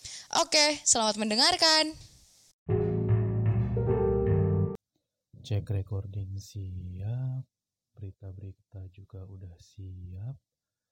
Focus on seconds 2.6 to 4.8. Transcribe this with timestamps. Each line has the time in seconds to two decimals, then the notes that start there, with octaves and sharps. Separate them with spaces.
2.69 A1 A2 E3 G3 F#4 G#4
3.08 A1 A2 E3 G3
3.48 C2 A#2 G3
3.77 A#4
3.86 C2 A#2 G3 G4 A4
4.26 G2 D#3 F#3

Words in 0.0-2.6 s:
Oke, selamat mendengarkan.